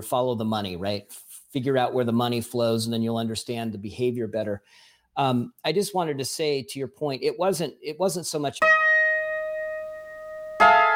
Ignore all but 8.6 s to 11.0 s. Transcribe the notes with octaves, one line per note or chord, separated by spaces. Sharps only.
D#5
G#4 A4 E5 F5